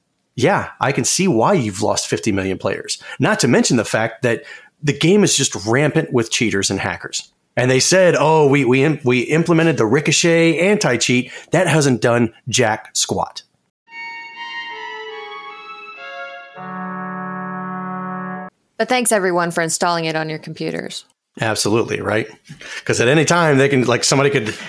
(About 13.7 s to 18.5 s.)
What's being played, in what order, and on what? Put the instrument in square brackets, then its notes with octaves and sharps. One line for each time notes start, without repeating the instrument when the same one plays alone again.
[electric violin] A#5 C#7
A#5 C6
A4 B5
G#4 C#6
E6
C#5 F5
[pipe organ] D3 F#3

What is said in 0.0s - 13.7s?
yeah, I can see why you've lost 50 million players. Not to mention the fact that the game is just rampant with cheaters and hackers. And they said, "Oh, we we we implemented the ricochet anti-cheat. That hasn't done jack squat."